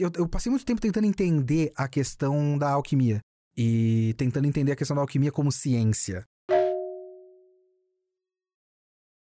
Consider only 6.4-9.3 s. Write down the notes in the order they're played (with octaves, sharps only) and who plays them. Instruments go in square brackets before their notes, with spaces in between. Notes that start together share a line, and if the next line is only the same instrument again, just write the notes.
[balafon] F#4 D#5 F5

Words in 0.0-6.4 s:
Eu, eu passei muito tempo tentando entender a questão da alquimia. E tentando entender a questão da alquimia como ciência